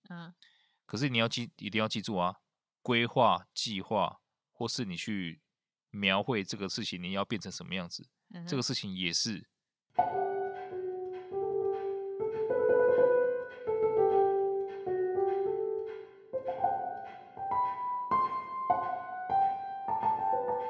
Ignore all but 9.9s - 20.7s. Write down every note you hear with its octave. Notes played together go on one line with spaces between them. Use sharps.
F#5
G4
F#4
G4
A4
G4
G4
A4
A4
B4
A4
B4
B4
C5
B4
A4
A4
G4
G4
F#4
G4
A4
C5
F#5
G5
F#5
G5
B5
C6
F#5
G5
A5
A5
G5
B4
A5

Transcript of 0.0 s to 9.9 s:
嗯，可是你要记，一定要记住啊，规划、计划，或是你去描绘这个事情，你要变成什么样子，嗯、这个事情也是